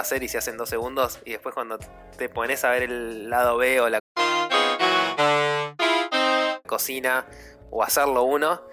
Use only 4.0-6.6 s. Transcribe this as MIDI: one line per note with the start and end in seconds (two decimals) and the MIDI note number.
4.17 4.42 51
4.17 4.42 65
4.17 4.42 84
4.50 4.72 59
4.50 4.72 60
4.50 4.72 63
4.50 4.72 65
4.50 4.72 68
4.50 4.72 73
4.80 5.09 46
4.80 5.09 52
4.80 5.09 54
4.80 5.09 66
5.17 5.65 50
5.80 6.02 64
5.80 6.02 65
5.80 6.02 68
6.13 6.51 60
6.13 6.51 63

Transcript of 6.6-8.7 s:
cocina o hacerlo uno,